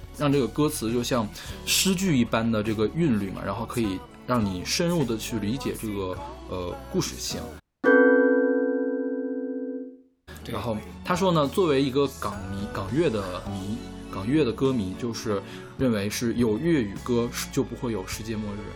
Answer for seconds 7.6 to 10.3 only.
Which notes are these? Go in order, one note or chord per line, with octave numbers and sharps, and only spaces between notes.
C4 C#4 F4 A4 B4 G6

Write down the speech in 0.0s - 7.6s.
让这个歌词就像诗句一般的这个韵律嘛，然后可以让你深入的去理解这个呃故事性。